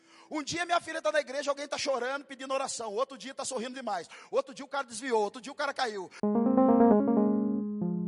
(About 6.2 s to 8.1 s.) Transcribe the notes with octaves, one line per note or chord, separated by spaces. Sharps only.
G#3
A#3
C4
C4
A#3
A#3
G#3
C#4
A#3
G#3
F3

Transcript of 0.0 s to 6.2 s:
Um dia minha filha está na igreja, alguém está chorando, pedindo oração. Outro dia está sorrindo demais. Outro dia o cara desviou. Outro dia o cara caiu.